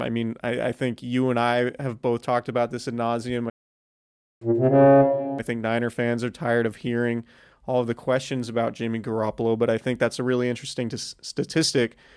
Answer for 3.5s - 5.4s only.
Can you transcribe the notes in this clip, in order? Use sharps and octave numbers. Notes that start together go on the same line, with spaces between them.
A#2
C3
C#3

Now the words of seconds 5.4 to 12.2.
I think Niner fans are tired of hearing all of the questions about Jimmy Garoppolo, but I think that's a really interesting t- statistic